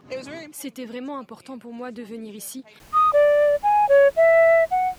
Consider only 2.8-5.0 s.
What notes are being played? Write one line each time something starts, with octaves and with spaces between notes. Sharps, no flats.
D#6
D5
G#5
C#5
E5
F#5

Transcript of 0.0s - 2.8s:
C'était vraiment important pour moi de venir ici